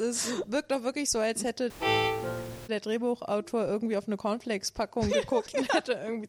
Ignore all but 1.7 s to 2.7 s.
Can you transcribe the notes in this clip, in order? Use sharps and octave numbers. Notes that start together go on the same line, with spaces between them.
A2 E3 G4 A4
A#2 F3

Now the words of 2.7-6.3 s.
der Drehbuchautor irgendwie auf eine Cornflakes-Packung geguckt und hätte irgendwie